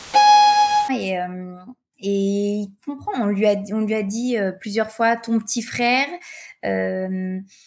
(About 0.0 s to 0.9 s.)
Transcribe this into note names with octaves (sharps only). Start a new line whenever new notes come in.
G#5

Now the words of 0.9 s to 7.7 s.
et euh, et il comprend. On lui a on lui a dit euh, plusieurs fois ton petit frère. Euh,